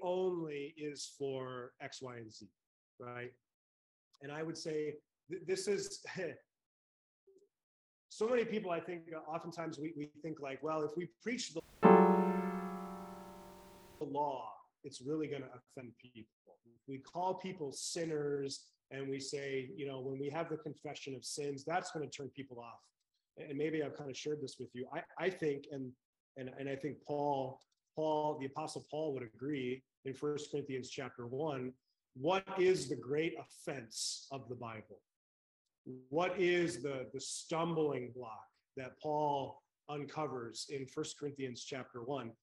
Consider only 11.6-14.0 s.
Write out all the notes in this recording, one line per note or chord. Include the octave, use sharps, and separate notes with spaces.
F#3 G3 F4 G#4 A4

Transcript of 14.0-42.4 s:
law, it's really going to offend people. We call people sinners and we say, you know, when we have the confession of sins, that's going to turn people off. And maybe I've kind of shared this with you. I, I think, and, and, and I think Paul, Paul, the apostle Paul would agree in First Corinthians chapter one, what is the great offense of the Bible? What is the, the stumbling block that Paul uncovers in First Corinthians chapter one?